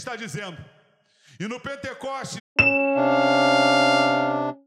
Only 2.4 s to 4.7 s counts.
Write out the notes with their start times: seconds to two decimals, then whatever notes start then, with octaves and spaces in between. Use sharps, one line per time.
2.59 C#4 E7
2.96 C3 D4 F5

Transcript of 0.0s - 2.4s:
está dizendo. E no Pentecoste,